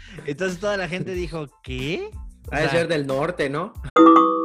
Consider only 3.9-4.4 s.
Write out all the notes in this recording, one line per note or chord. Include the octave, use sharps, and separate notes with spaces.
E4 G4 B4 D#6
D6
C#6 D#6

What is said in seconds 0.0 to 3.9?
Entonces toda la gente dijo, ¿qué? Ha de ser del norte, ¿no?